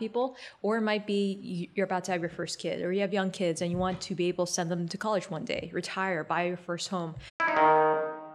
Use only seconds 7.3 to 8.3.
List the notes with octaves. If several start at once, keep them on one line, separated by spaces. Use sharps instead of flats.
E4
D#4
D#3